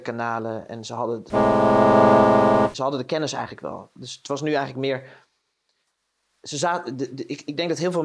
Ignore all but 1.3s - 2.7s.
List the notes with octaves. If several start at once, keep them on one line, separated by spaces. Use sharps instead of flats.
A2 C3 G#3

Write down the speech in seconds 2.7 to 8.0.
ze hadden de kennis eigenlijk wel. Dus het was nu eigenlijk meer. Ze zaten, de, de- ik, ik denk dat heel veel